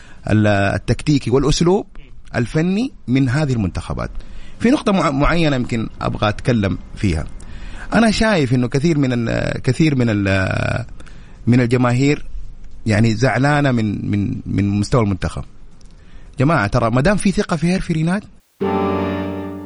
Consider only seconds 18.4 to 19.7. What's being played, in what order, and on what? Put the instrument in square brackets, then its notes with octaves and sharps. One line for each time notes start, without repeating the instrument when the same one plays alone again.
[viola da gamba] F#2 A#3 D4 [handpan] G3 G4 A4